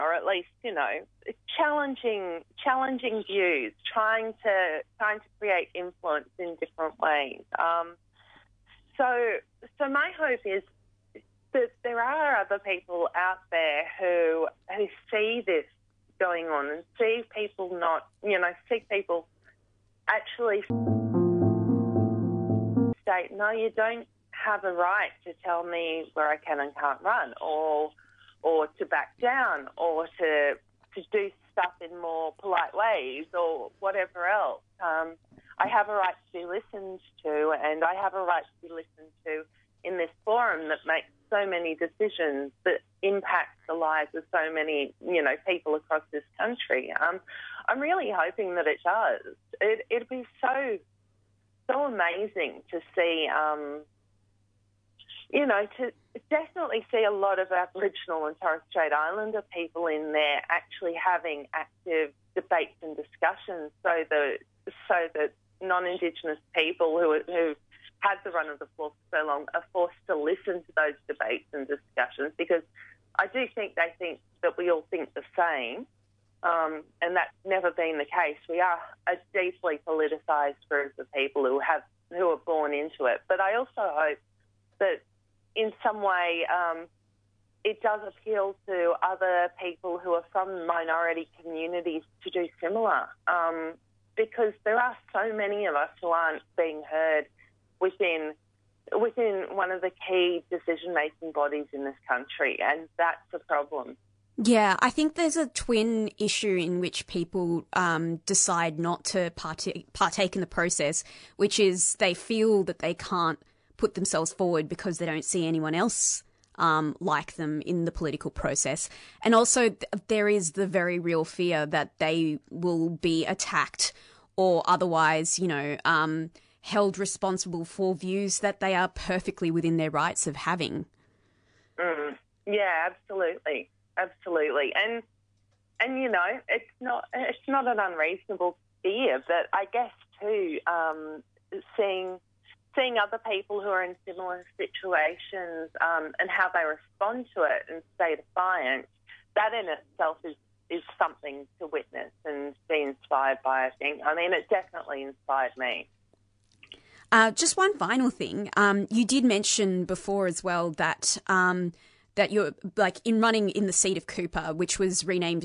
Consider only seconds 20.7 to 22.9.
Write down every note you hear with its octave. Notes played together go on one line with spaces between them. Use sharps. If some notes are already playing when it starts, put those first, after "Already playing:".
Already playing: A2 A#3
A2
F3
A2
A#3
A2
F3
A2
A#3